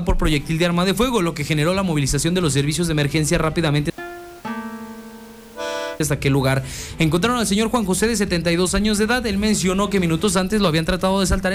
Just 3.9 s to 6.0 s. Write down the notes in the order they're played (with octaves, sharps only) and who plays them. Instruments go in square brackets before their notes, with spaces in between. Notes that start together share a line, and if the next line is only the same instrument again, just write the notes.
[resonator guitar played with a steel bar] F4
A3 A#3
[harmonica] D4 E4 B4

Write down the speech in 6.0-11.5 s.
hasta aquel lugar. Encontraron al señor Juan José de 72 años de edad. Él mencionó que minutos antes lo habían tratado de saltar